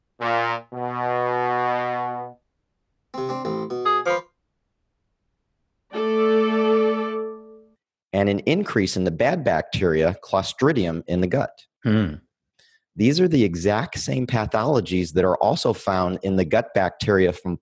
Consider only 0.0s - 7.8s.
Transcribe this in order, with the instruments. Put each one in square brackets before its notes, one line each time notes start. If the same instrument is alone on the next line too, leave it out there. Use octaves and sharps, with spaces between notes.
[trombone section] A#2
B2
[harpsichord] C3 C4
C4 D4
A1 C4
B2
[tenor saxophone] G#4
[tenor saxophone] F3 [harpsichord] B4 C5 D6
[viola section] A3 A4 D5